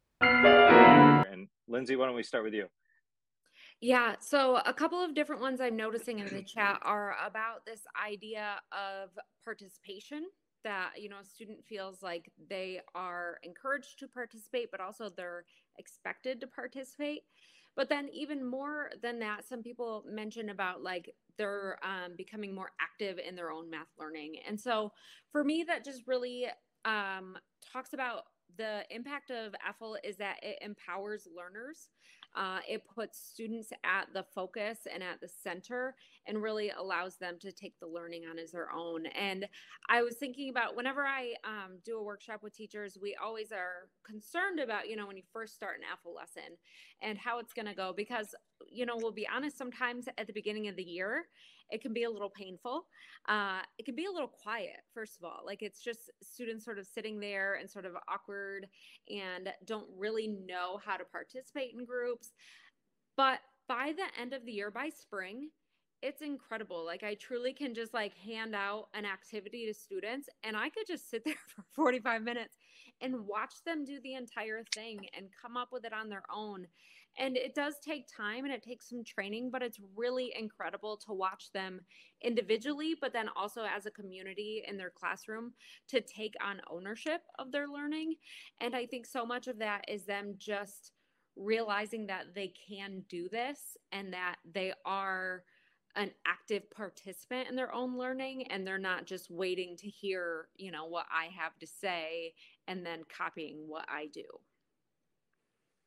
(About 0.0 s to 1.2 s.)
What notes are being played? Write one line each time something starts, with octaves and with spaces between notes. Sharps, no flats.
B3 F6 C7
G#4 D5 F5
F3 A#3 B3 E4 F#4
D3 B5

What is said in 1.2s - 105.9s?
And Lindsay, why don't we start with you? Yeah, so a couple of different ones I'm noticing in the chat are about this idea of participation that you know a student feels like they are encouraged to participate but also they're expected to participate. But then even more than that some people mention about like they're um, becoming more active in their own math learning. And so for me that just really um, talks about the impact of EFL is that it empowers learners. Uh, it puts students at the focus and at the center and really allows them to take the learning on as their own. And I was thinking about whenever I um, do a workshop with teachers, we always are concerned about, you know, when you first start an EFL lesson and how it's going to go because you know, we'll be honest, sometimes at the beginning of the year, it can be a little painful. Uh, it can be a little quiet, first of all. Like it's just students sort of sitting there and sort of awkward and don't really know how to participate in groups. But by the end of the year, by spring, it's incredible. Like I truly can just like hand out an activity to students and I could just sit there for 45 minutes and watch them do the entire thing and come up with it on their own. And it does take time and it takes some training, but it's really incredible to watch them individually, but then also as a community in their classroom to take on ownership of their learning. And I think so much of that is them just realizing that they can do this and that they are an active participant in their own learning and they're not just waiting to hear, you know, what I have to say and then copying what I do.